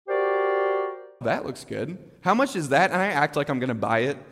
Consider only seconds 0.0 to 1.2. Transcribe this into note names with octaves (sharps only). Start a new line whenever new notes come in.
F#4 G4 A#4 C5 D5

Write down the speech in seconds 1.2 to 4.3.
that looks good. How much is that? And I act like I'm going to buy it,